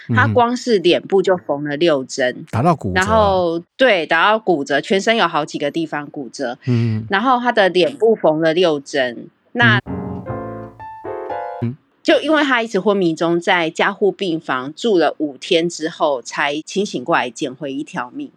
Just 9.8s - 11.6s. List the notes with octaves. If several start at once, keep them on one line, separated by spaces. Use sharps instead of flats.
F1 F#2 A#2 G#3
A1 A2 F4 C5
A5
E4 F#4 G#4 A4 C5
B4 C5 D5 F5 G#5 A5